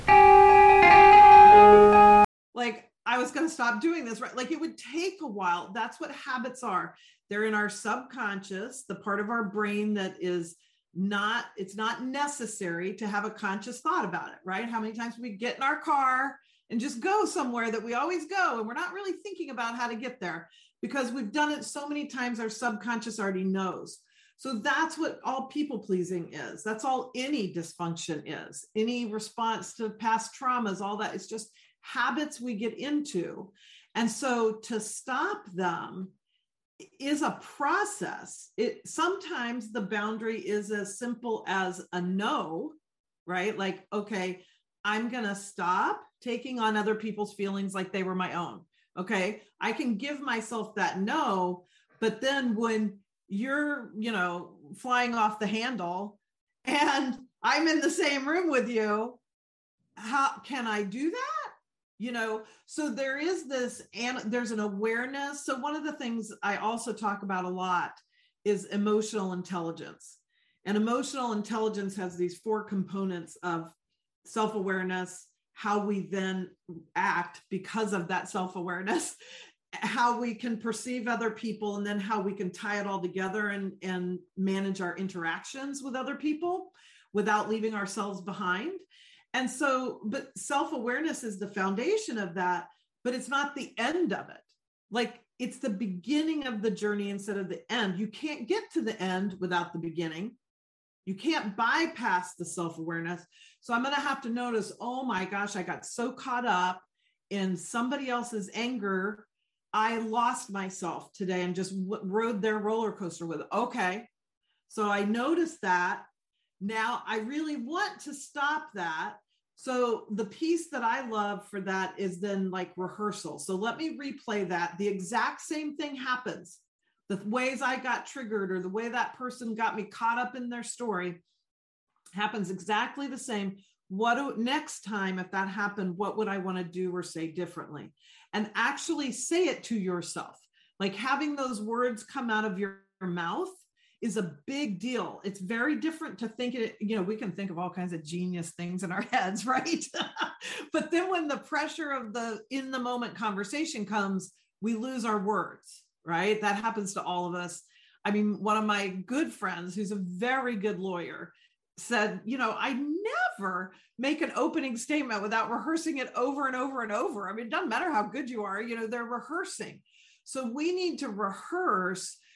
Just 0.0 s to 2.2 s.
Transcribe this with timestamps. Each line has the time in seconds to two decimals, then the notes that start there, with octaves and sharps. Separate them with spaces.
0.08 G4 G#5
0.29 G#5
0.49 G#5
0.70 G#5
0.82 F4
0.90 G4 G#5
1.11 G#4 G#5
1.18 G4
1.32 G#5
1.45 G#3
1.52 G#4
1.73 G#4
1.93 G#5